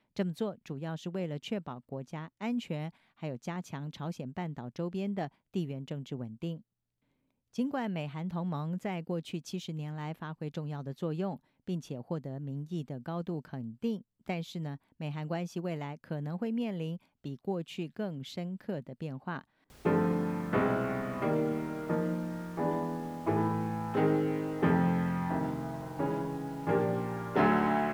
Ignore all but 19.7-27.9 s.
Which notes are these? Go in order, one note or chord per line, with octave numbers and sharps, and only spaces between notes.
G2 D3 F3 A3 C4
C2 B2 G#3 C4
D#3 G3 A#3
F3 A#3 D#4
E3 G#3 B3 D4
A2 E3 A3
D#3 G#3 C4
F2 C3 F3 A3
D2 C3 D#3
C#3 E3 G#3 C#4
A#2 F3 A#3 D4 G4
D2 D3 F#3 A3 D4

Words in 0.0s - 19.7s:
这么做主要是为了确保国家安全，还有加强朝鲜半岛周边的地缘政治稳定。尽管美韩同盟在过去七十年来发挥重要的作用，并且获得民意的高度肯定，但是呢，美韩关系未来可能会面临比过去更深刻的变化。